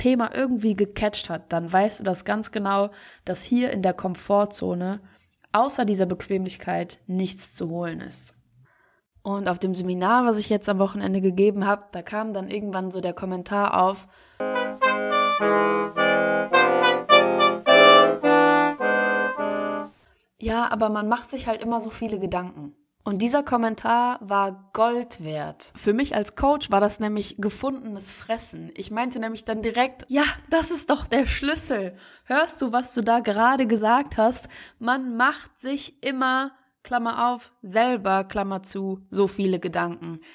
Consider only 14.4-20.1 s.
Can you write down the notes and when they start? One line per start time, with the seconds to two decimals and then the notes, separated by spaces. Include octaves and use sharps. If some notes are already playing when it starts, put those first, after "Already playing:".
Already playing: G#2 G#3 C4
14.53 B4
14.81 G#2 G#3 C4 C5
15.10 D5
15.39 G#2 E3 G#3
15.96 E3 G#3 C4 D5
16.52 C3 F3 B3 D4 C5
16.81 B4
17.09 C3 F3 G#3 D5
17.37 D5
17.65 G#2 E3 A3 C4 D5
18.23 E3 B3 D4
18.79 G#2 G#3 B3 D4 C5
19.35 C3 G#3 D4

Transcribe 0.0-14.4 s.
Thema irgendwie gecatcht hat, dann weißt du das ganz genau, dass hier in der Komfortzone außer dieser Bequemlichkeit nichts zu holen ist. Und auf dem Seminar, was ich jetzt am Wochenende gegeben habe, da kam dann irgendwann so der Kommentar auf,